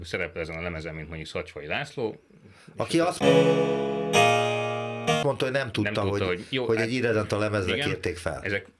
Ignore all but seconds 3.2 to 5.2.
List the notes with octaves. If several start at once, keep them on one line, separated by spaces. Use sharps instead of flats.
C#2 C#3 E3
A#2 A#3 D#4 G#4
D#3 A#3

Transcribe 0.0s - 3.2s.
szerepel ezen a lemezen, mint mondjuk Szacsvai László. Aki azt